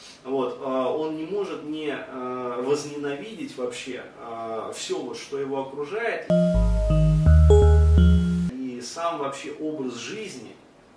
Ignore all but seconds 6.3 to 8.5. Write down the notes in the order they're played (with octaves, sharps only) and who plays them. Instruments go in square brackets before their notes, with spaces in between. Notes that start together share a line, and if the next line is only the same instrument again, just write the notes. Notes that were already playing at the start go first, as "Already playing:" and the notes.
Already playing: [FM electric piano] F3 D#5
G#1
D#3
D#2
G#4
D#2
F3